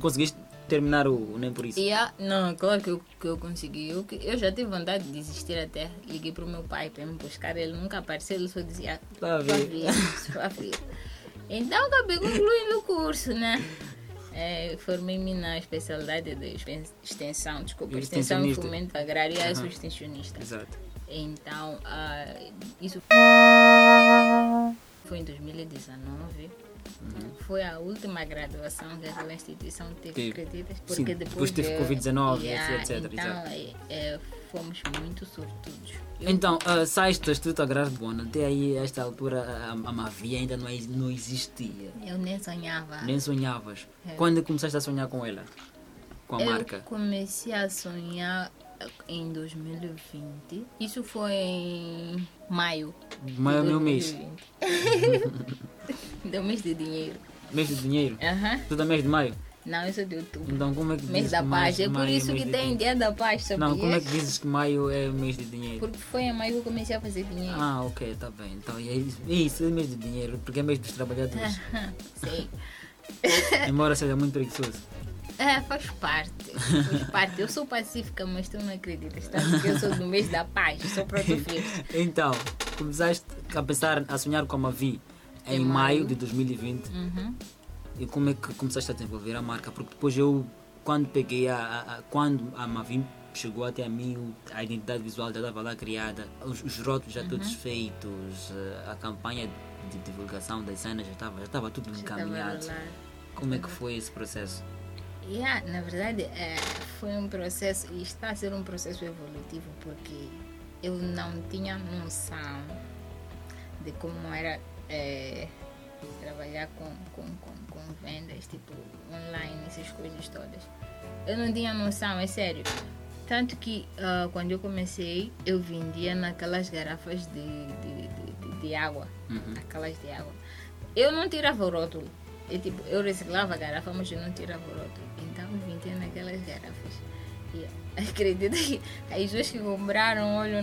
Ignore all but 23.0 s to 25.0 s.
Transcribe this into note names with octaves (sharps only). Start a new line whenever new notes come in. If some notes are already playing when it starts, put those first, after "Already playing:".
A#3 D#5